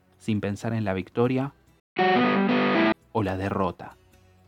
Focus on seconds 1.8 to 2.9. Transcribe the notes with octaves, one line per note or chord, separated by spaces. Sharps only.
G3 F#4
B3
G3
G3 B3
A2 E4